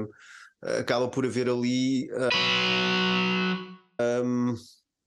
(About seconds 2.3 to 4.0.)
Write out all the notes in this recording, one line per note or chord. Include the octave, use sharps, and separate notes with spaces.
F#3 B4